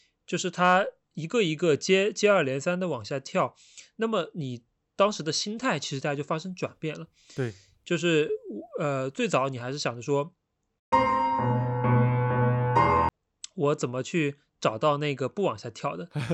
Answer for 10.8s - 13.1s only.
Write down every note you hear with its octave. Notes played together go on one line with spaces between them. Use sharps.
C4 A#5 C6
B2
B2
B2
E2 A#5 C6